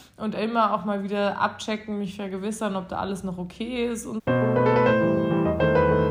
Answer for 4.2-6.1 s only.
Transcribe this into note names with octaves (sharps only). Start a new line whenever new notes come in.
B2 C5
A3
B2 B4
A4
A3 B4
A2 C5
E3 G3
A2
E3 G3
E2 D#5
D#3 A3 C5
E2 B4
D#3 A3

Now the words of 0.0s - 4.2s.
und immer auch mal wieder abchecken, mich vergewissern, ob da alles noch okay ist und